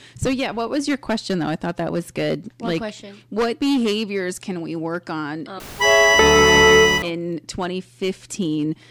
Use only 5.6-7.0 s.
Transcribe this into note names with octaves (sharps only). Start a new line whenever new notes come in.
G#4 C#5 E5 B5
D2 F#3 A4 D#6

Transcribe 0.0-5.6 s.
So yeah, what was your question though? I thought that was good. What question? What behaviors can we work on Oh.